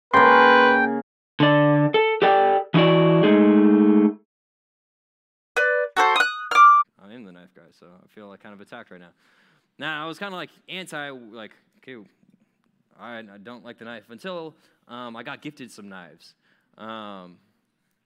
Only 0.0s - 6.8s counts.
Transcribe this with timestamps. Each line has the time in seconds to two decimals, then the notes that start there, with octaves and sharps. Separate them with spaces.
0.14 C#3 A#3 B4 G5 C6
1.40 D3 D5
1.94 A4
2.22 G4 A4 D5 G5
2.74 E3 D#4 E4 F#4 D5
3.23 G#3 A3 D#4 G#4
5.56 B4 D5
5.97 F#4 A4 C5
6.16 D#6 F#6
6.51 D6 F6